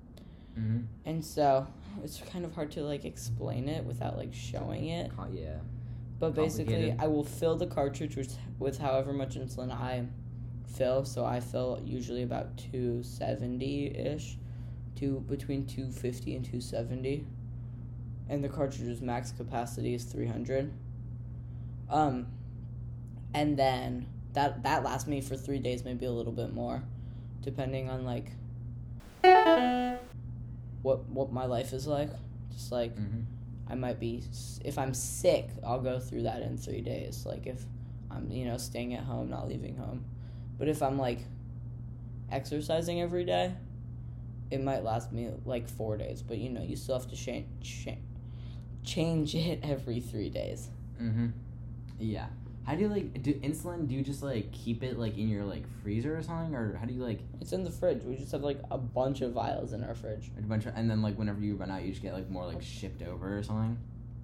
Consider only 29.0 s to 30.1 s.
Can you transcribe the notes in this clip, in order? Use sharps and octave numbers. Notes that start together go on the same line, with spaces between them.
F#4
A4
E4
B3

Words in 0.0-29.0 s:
hmm And so it's kind of hard to like explain it without like showing it. Co- Yeah. But basically, I will fill the cartridge with, with however much insulin I fill. So I fill usually about 270 ish, to between 250 and 270. And the cartridge's max capacity is 300. Um, and then that that lasts me for three days, maybe a little bit more, depending on like